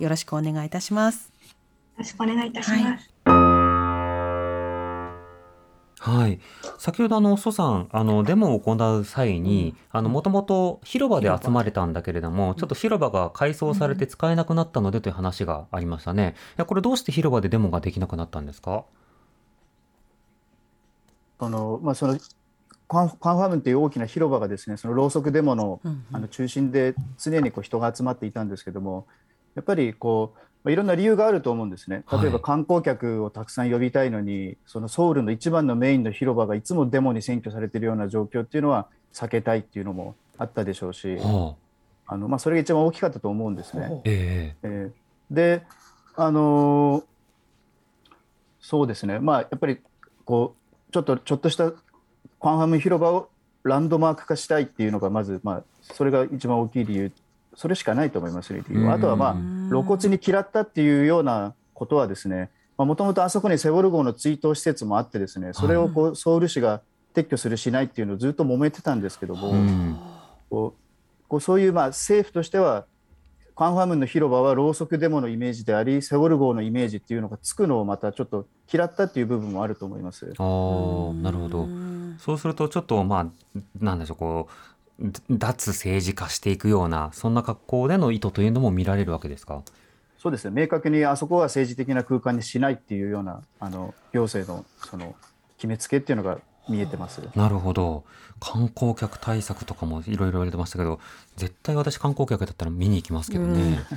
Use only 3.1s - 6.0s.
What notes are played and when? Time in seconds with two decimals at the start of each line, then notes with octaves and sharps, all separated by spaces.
3.26 F2 D#6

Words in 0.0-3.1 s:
よろしくお願いいたします。よろしくお願いいたします。